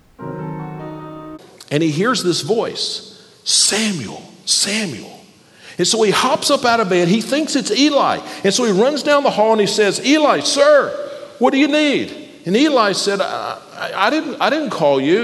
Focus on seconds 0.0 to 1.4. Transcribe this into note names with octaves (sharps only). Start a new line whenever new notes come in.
D#3 F#3 C4 A#4
A4
F#4
D#4
D#4